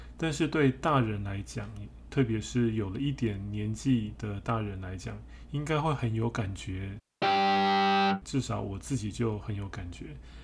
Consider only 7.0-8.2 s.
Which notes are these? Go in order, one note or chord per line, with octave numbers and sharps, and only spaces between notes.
G2 G4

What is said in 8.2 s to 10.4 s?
至少我自己就很有感觉。